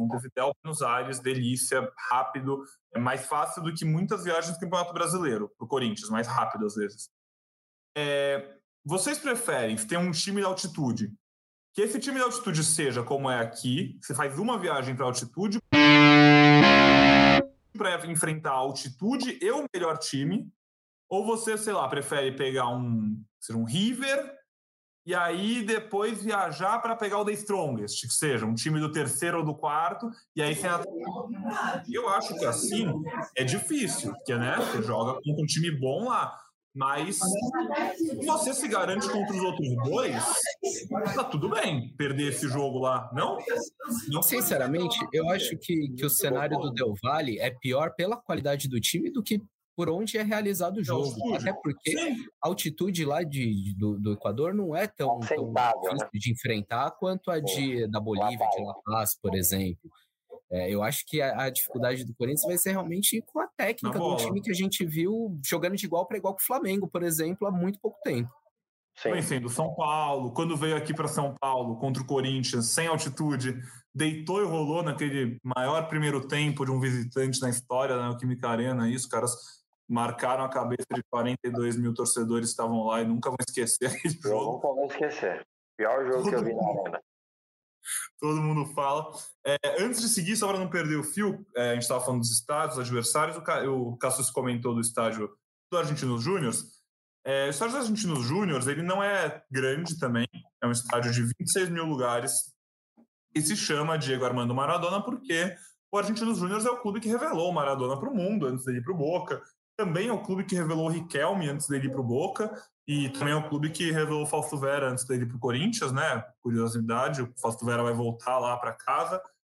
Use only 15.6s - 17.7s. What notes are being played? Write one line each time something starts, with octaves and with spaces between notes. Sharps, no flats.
D3
C#4 F4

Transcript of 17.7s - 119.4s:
para enfrentar a altitude e o melhor time, ou você, sei lá, prefere pegar um, seja um River e aí depois viajar para pegar o The Strongest, que seja um time do terceiro ou do quarto, e aí você. E eu acho que assim é difícil, porque né, você joga contra um time bom lá. Mas se você se garante contra os outros dois, tá tudo bem perder esse jogo lá, não? não Sinceramente, eu acho que, que o cenário do Del Valle é pior pela qualidade do time do que por onde é realizado o jogo. Até porque Sim. a altitude lá de, do, do Equador não é tão, tão difícil né? de enfrentar quanto a de, da Bolívia, de La Paz, por exemplo. É, eu acho que a, a, dificuldade do Corinthians vai ser realmente com a técnica do time que a gente viu jogando de igual para igual com o Flamengo, por exemplo, há muito pouco tempo. Sim. do São Paulo, quando veio aqui para São Paulo contra o Corinthians, sem altitude, deitou e rolou naquele maior primeiro tempo de um visitante na história da né, Química Arena. Isso, caras marcaram a cabeça de 42 mil torcedores que estavam lá e nunca vão esquecer aquele jogo. Nunca vou esquecer. Pior jogo Todo que eu vi na arena. Todo mundo fala. É, antes de seguir, só para não perder o fio, é, a gente estava falando dos estádios, adversários, o, o Cassius comentou do estádio do Argentinos Júnior. É, o estádio do Argentinos Júnior, ele não é grande também, é um estádio de 26 mil lugares. E se chama Diego Armando Maradona porque o Argentinos Júnior é o clube que revelou o Maradona para o mundo antes dele ir para o Boca. Também é o clube que revelou o Riquelme antes dele ir para o Boca, e também é o clube que revelou o Fausto Vera antes dele ir para o Corinthians, né? Curiosidade, o Fausto Vera vai voltar lá para casa,